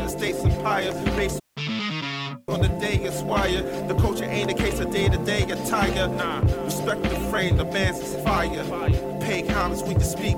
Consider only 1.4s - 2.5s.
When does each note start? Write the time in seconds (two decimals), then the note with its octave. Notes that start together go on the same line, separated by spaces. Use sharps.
1.57 D3
1.68 A2
1.79 G#3
1.90 D#3
2.01 C#3